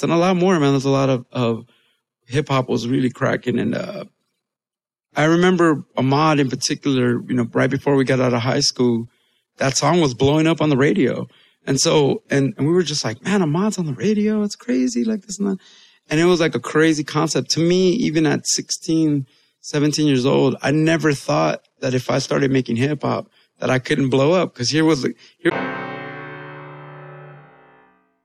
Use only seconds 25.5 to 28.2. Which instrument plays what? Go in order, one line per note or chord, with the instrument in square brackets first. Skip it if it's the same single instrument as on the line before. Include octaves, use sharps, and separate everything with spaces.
[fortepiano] B1 C4 [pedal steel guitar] D3 F#3 F#4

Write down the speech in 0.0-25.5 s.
and a lot more, man. There's a lot of, of hip hop was really cracking. And, uh, I remember Ahmad in particular, you know, right before we got out of high school, that song was blowing up on the radio. And so, and, and we were just like, man, Ahmad's on the radio. It's crazy like this and that. And it was like a crazy concept to me, even at 16, 17 years old. I never thought that if I started making hip hop, that I couldn't blow up. Cause here was, here